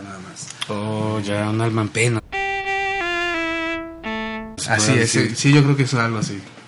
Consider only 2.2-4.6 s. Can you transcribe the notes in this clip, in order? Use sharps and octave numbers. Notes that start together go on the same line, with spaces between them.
G4
G4
F4
E4
A3